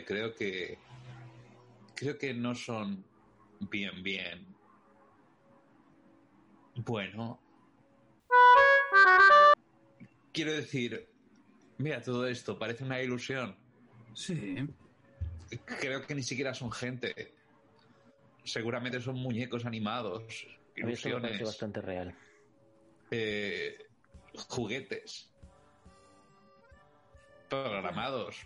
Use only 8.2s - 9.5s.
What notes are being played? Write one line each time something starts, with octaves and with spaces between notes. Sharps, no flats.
B4
C#5
G4
F#4
G4
D5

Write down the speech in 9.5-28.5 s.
Quiero decir. Mira, todo esto parece una ilusión. Sí. Creo que ni siquiera son gente. Seguramente son muñecos animados, ilusiones, bastante real. eh, juguetes programados